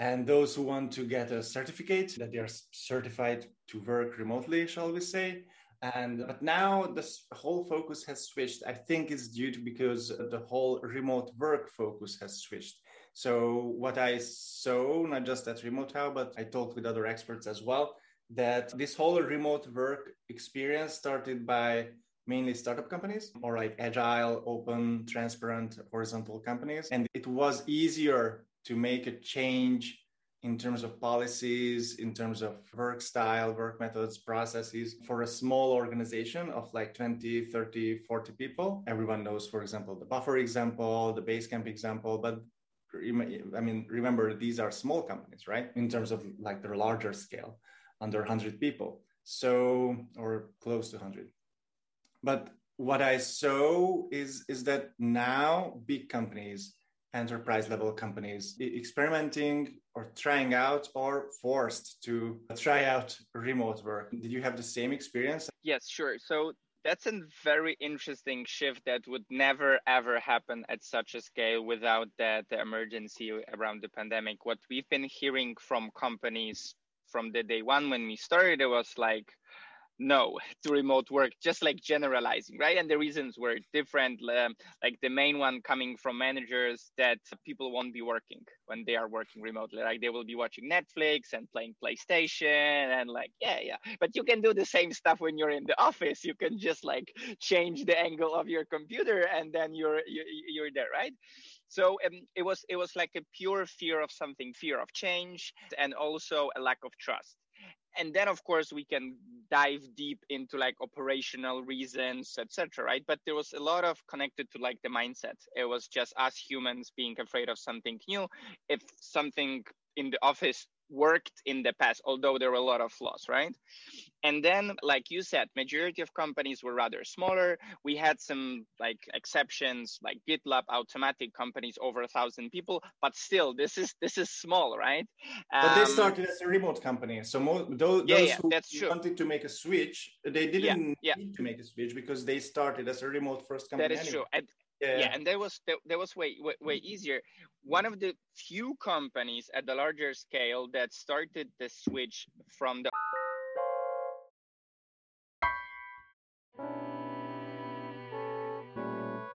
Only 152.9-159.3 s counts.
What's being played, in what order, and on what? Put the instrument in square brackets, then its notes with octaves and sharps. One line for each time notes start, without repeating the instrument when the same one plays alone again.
[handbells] A5 D#6 E6 F#6
C5 A#6
A#4 C5 C#5 F5 G#5 C6
[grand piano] B5 C#6 G6 B6 C7
[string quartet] B2 B3 G4 [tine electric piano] C#4 D4 [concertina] E4
[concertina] C#4 [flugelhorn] A4
[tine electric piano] A#2 G3 C#4 [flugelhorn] A3 [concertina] B4 C#5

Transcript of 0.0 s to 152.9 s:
and those who want to get a certificate that they are certified to work remotely, shall we say. And but now this whole focus has switched. I think it's due to because the whole remote work focus has switched so what I saw, not just at Remote How, but I talked with other experts as well, that this whole remote work experience started by mainly startup companies or like agile, open, transparent, horizontal companies. And it was easier to make a change in terms of policies, in terms of work style, work methods, processes for a small organization of like 20, 30, 40 people. Everyone knows, for example, the buffer example, the Basecamp example, but I mean, remember these are small companies, right? In terms of like their larger scale, under 100 people. So, or close to 100. But what I saw is, is that now big companies, enterprise level companies, experimenting or trying out or forced to try out remote work. Did you have the same experience? Yes, sure. So that's a very interesting shift that would never ever happen at such a scale without the, the emergency around the pandemic. What we've been hearing from companies from the day one when we started, it was like, no to remote work just like generalizing right? And the reasons were different um, like the main one coming from managers that people won't be working when they are working remotely. Like they will be watching netflix and playing playstation and like yeah yeah. But you can do the same stuff when you're in the office. You can just like change the angle of your computer and then you're you're there right so um, it was it was like a pure fear of something fear of change and also a lack of trust. And then of course we can dive deep into like operational reasons etc right? But there was a lot of connected to like the mindset. It was just us humans being afraid of something new. If something in the office worked in the past although there were a lot of flaws right? And then like you said majority of companies were rather smaller. We had some like exceptions like gitlab Automattic companies over a thousand people but still this is this is small right? But they um, started as a remote company so mo- those, yeah, those yeah, who that's wanted to make a switch they didn't yeah, need to make a switch because they started as a remote first company that is anyway. true. and, yeah. yeah and that was that, that was way, way, way easier one of the few companies at the larger scale that started the switch from the